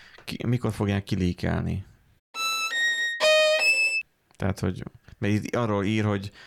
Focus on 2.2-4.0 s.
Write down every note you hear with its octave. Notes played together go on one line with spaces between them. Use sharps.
E6
A#6
D#5
E7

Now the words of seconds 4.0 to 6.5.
Tehát, hogy mert itt arról ír, hogy,